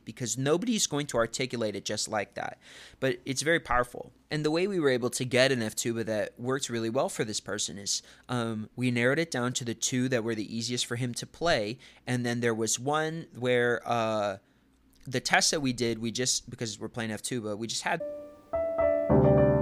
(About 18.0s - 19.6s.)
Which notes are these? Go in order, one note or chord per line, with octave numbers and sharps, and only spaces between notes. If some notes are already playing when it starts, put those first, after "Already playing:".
Already playing: D5
E5
E5
D5
D2 C3 G3 D5
D5
D5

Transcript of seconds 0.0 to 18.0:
because nobody's going to articulate it just like that. But it's very powerful. And the way we were able to get an f tuba that worked really well for this person is um, we narrowed it down to the two that were the easiest for him to play. And then there was one where uh, the test that we did we just because we're playing f tuba we just had